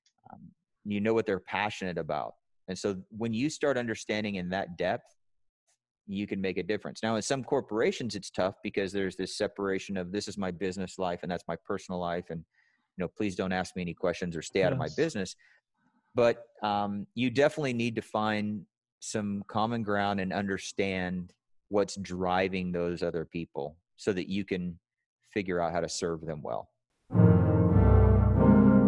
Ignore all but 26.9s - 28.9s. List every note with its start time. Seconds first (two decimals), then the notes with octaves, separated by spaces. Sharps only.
27.13 F#2 A2 C3 D#3 F3
27.68 C2 G2 B2 G3 A3
28.33 C3 D#3 G3 G#3 A#3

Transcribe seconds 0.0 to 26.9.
um, you know what they're passionate about. And so when you start understanding in that depth you can make a difference. Now in some corporations it's tough because there's this separation of this is my business life and that's my personal life and you know please don't ask me any questions or stay out of my business but um, you definitely need to find some common ground and understand what's driving those other people so that you can figure out how to serve them well